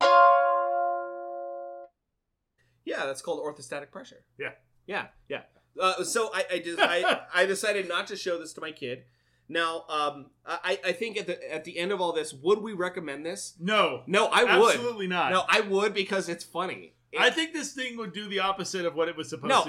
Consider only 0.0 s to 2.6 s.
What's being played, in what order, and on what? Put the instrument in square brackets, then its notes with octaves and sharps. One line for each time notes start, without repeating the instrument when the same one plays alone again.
[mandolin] F4 C#5 F5 C6